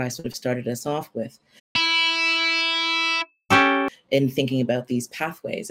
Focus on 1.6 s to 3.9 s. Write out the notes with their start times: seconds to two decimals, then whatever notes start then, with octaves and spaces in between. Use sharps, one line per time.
1.76 E4
3.50 C#4 G4 A4